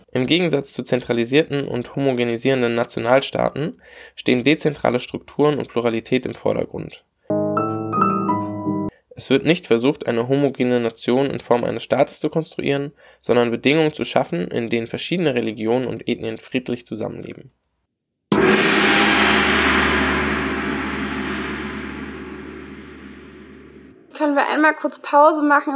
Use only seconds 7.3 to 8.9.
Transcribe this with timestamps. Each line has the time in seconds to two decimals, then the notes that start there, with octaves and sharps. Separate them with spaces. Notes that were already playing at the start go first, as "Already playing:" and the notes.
Already playing: G#2 D#3 G#3
7.57 A2 E6
7.93 E3 D#6
7.97 G3 E6
8.10 D#6
8.28 G#2 B5
8.65 D#3 G3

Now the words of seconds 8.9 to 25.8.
Es wird nicht versucht, eine homogene Nation in Form eines Staates zu konstruieren, sondern Bedingungen zu schaffen, in denen verschiedene Religionen und Ethnien friedlich zusammenleben Können wir einmal kurz Pause machen?